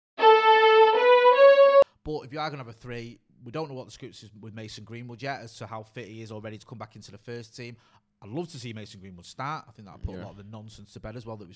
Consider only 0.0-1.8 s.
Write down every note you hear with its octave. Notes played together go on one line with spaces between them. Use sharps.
A4
B4
C#5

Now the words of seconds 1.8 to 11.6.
But if you are going to have a three, we don't know what the scripts is with Mason Greenwood yet as to how fit he is or ready to come back into the first team. I'd love to see Mason Greenwood start. I think that'll put a lot of the nonsense to bed as well that we've